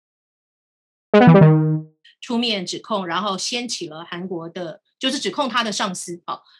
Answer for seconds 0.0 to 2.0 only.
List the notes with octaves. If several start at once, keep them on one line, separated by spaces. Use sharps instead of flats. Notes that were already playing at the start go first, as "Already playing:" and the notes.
G#3
B3
E3
G3
D#3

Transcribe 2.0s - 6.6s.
出面指控，然后掀起了韩国的，就是指控他的上司。好。